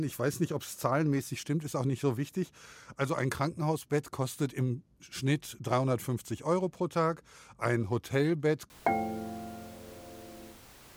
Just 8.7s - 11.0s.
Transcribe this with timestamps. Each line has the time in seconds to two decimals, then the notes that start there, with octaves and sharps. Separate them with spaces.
8.86 F2 A2 F5 G5